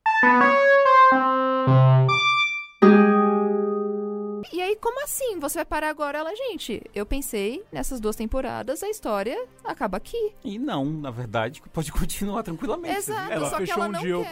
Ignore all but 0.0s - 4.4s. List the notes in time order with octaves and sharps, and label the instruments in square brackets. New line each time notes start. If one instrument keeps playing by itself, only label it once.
[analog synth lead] A5
B3
C#5
C5
C4
C3
D6
[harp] G#3 G4 G#4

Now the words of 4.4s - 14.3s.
E aí, como assim? Você vai parar agora? Ela, gente, eu pensei, nessas duas temporadas, a história acaba aqui. E não, na verdade, pode continuar tranquilamente. Exato, Ela só que fechou ela um deal quer.